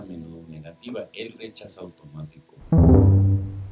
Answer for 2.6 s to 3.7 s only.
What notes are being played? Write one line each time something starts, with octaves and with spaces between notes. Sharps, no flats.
E3
F2
E2
C3
G2